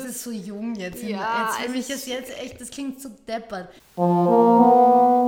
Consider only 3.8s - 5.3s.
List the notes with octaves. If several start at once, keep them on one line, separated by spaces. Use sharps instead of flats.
F3
A#3
B3